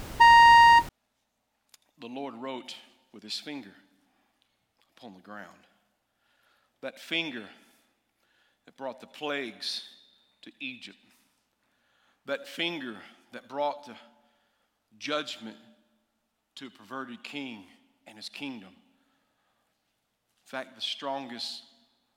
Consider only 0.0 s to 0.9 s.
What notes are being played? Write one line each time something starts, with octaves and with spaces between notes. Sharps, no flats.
A#5